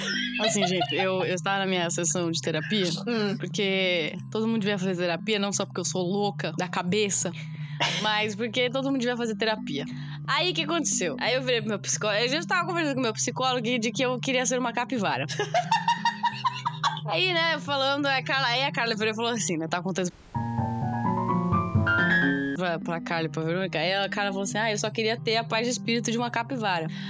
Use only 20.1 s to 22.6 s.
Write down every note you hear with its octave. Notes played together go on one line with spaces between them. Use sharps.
A#2 G#5 A#5
A#2 G5 A5
A#2 F#5 G#5
G#5 A#5
F#3 A5 B5
A#5 C6
F3 B5 C#6
A2 C6 D6
A2
F6 G6
F3 G6 A6
G#6 A#6
C#3 G6 A6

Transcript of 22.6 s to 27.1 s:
pra, pra Carla e pra Verônica, aí a Carla falou assim, ah, eu só queria ter a paz de espírito de uma capivara.